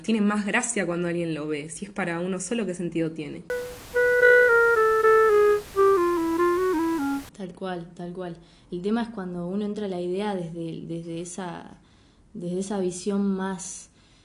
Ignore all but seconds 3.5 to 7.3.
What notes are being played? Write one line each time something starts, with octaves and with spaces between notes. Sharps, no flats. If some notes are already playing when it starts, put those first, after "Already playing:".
Already playing: B4
B4
B4
A#4
A4
A4
G#4
G4
F4
E4
F4
F#4
D#4
E4
C#4